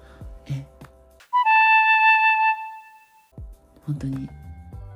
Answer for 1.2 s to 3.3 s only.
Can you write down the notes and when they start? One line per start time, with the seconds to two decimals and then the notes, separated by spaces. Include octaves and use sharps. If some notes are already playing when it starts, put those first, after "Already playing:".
1.33 B5
1.45 A5